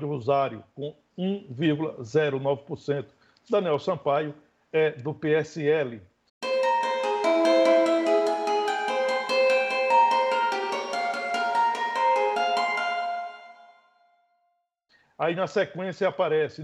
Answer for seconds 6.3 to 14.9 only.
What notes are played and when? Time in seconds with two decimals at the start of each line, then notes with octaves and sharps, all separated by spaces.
6.43 C5
6.63 A#5
6.83 C5
7.03 G#4
7.24 E4
7.45 C5
7.65 E4
7.86 E5
8.06 G#4
8.27 G#5
8.47 G#4
8.68 G5
8.88 C5
9.09 C6
9.29 C5
9.50 G5
9.70 C5
9.90 A#5
10.11 C5
10.31 A#4
10.52 G4
10.72 C#5
10.93 F5
11.14 F5
11.34 A#4
11.55 A#5
11.75 A#4
11.95 C5
12.16 G#4
12.36 F5
12.57 C6
12.77 F5